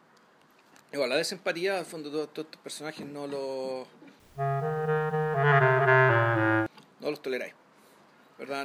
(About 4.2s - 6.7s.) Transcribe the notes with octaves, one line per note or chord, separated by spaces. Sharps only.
C#3
D#3
D#3
D#3
C#3
D3
C#3
C3
C#3
C3
A#2
A2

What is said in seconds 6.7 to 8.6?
no los toleráis. ¿Verdad?